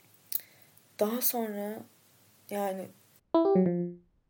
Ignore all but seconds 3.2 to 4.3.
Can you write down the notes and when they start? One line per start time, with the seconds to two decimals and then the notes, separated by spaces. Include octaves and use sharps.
3.34 E4
3.45 G4
3.55 F#3
3.66 F3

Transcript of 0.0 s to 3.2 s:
Daha sonra yani